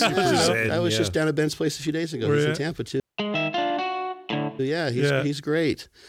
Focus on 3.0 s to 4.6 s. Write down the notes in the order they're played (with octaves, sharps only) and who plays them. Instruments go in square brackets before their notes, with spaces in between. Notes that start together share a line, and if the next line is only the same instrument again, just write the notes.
[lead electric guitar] G#3
D#3 E5
D4 F4
F#4
A2 D3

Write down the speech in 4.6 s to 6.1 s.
Yeah, he's Yeah. he's great.